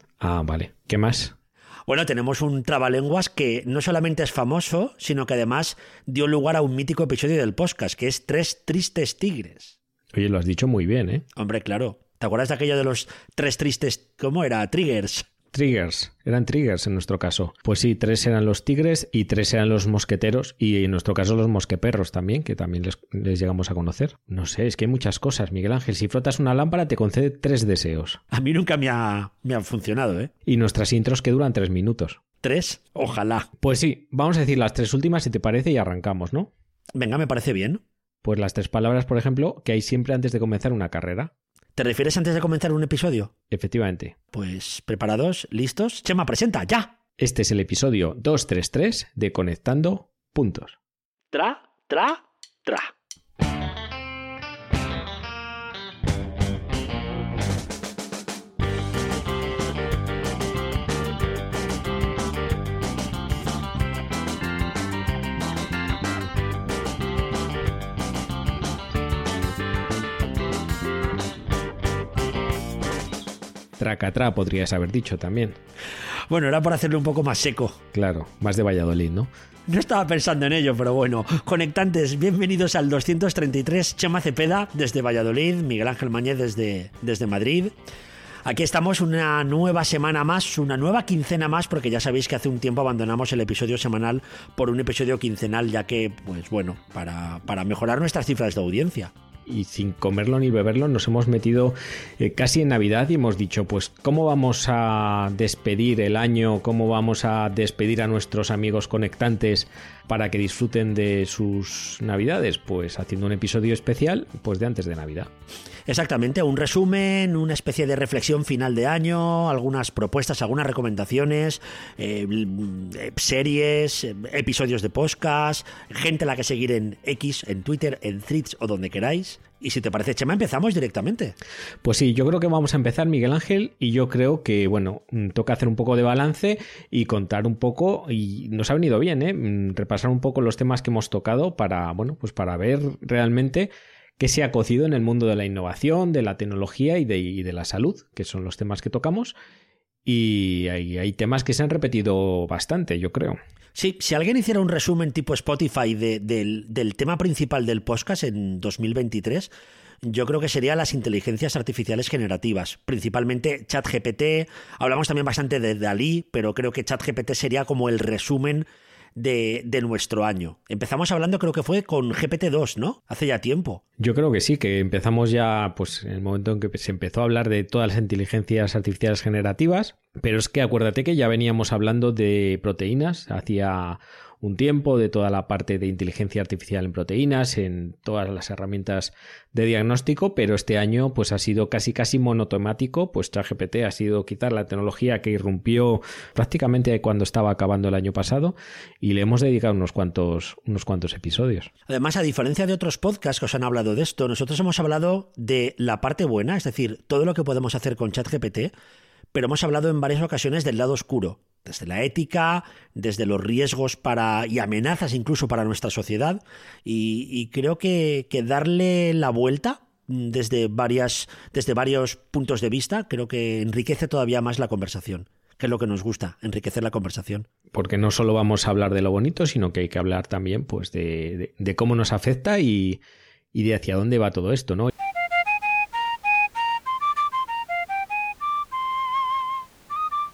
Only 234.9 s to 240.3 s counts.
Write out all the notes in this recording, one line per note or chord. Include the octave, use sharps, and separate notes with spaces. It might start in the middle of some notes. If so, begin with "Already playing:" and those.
G5
F5
F5
G#5
G#5
A#5
G#5
A#5
C6
D6
D6
C6
A#5
F5
G5
G#5
D6
C6
D6
D#6
D6